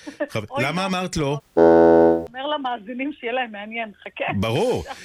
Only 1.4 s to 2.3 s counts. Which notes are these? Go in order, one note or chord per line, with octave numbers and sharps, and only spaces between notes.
E2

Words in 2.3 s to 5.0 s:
אומר למאזינים שיהיה להם מעניין, חכה. ברור,